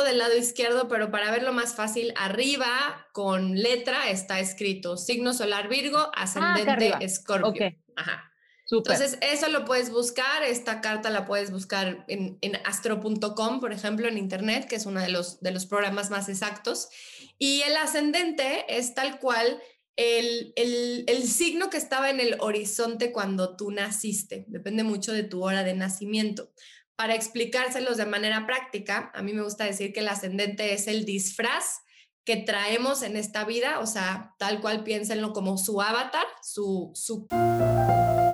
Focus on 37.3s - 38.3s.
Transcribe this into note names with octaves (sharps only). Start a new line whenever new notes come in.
A#2 F5
A#1 E5
G5
F3 F5
E5
F5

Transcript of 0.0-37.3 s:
del lado izquierdo, pero para verlo más fácil, arriba con letra está escrito signo solar Virgo, ah, ascendente Escorpio. Ajá. Entonces, eso lo puedes buscar. Esta carta la puedes buscar en, astro.com, por ejemplo, en Internet, que es uno de los, de los programas más exactos. Y el ascendente es tal cual el, el, signo que estaba en el horizonte cuando tú naciste. Depende mucho de tu hora de nacimiento. Para explicárselos de manera práctica, a mí me gusta decir que el ascendente es el disfraz que traemos en esta vida, o sea, tal cual piénsenlo como su avatar, su, su